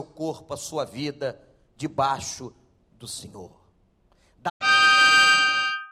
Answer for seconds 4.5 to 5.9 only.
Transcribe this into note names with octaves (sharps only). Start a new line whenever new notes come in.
G5 D#6 F6 G6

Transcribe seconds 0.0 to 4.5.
corpo, a sua vida, debaixo do Senhor, da